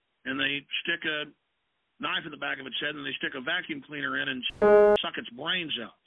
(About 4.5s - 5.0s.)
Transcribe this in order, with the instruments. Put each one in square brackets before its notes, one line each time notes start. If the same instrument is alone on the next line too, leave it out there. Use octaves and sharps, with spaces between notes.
[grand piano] G#3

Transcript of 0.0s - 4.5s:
and they stick a knife in the back of its head, and they stick a vacuum cleaner in and